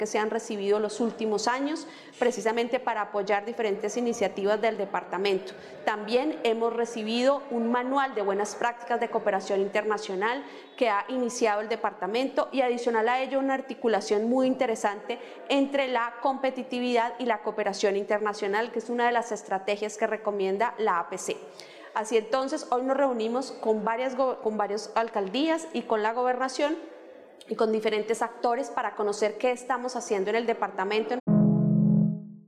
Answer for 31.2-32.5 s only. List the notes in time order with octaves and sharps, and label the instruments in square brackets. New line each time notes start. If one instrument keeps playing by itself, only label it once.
[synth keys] C#3 E3 G#3